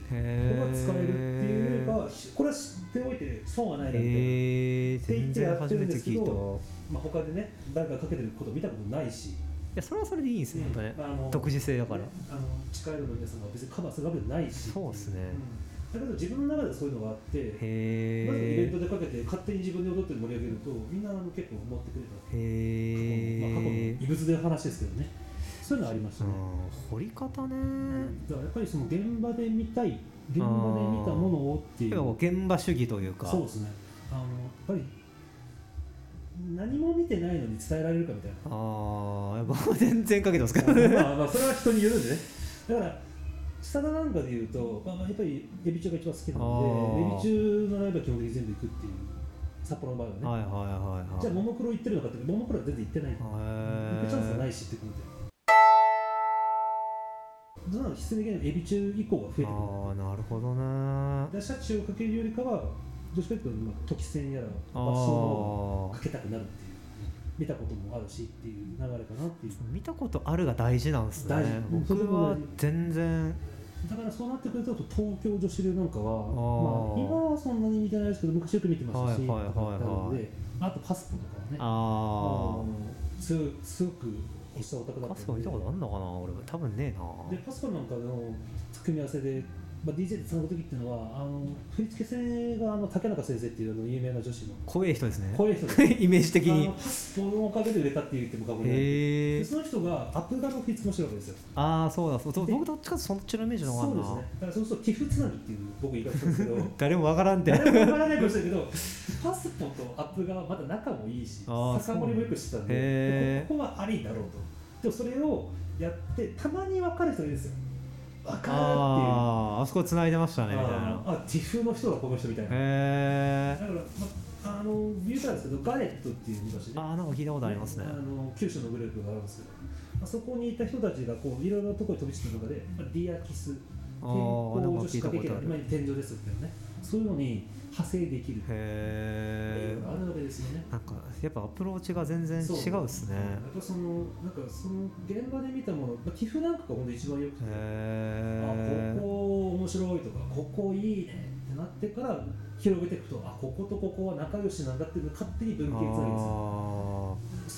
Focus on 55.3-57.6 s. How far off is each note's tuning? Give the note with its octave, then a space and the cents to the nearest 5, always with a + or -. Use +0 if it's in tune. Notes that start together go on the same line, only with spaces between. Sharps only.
A4 +0 E5 +0